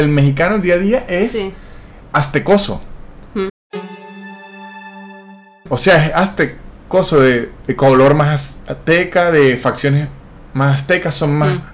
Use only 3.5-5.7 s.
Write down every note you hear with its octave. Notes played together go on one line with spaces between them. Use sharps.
F#3 G3 G#4 A5